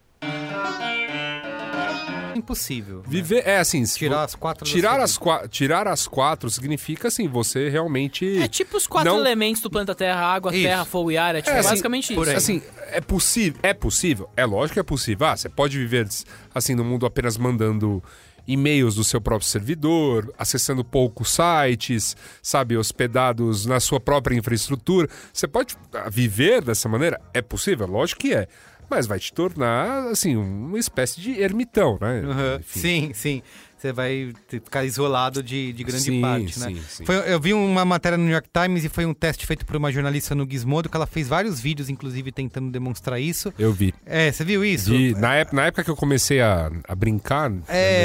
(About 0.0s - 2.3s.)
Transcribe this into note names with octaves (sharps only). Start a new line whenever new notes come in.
D3
G3
F#4
A#3
D3
A2
A2
G2
D#4
F2